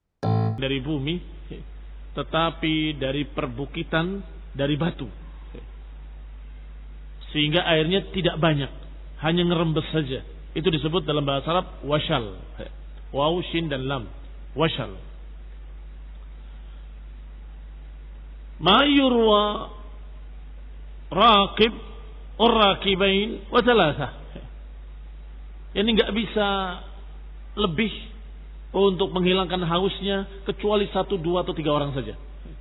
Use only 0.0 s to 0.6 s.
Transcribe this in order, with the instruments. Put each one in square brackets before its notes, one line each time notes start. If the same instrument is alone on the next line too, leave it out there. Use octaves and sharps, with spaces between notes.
[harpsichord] A1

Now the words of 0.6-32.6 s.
dari bumi, tetapi dari perbukitan dari batu. Sehingga airnya tidak banyak, hanya ngerembes saja itu disebut dalam bahasa Arab washal. Waw, shin dan lam. Washal. Ma yurwa raqib urakibain wa. Ini nggak bisa lebih untuk menghilangkan hausnya kecuali satu, dua atau tiga orang saja.